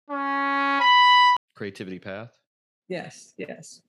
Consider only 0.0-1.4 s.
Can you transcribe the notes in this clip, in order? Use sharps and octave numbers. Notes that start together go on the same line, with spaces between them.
C#4
B5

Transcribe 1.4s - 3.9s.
creativity path? Yes, yes.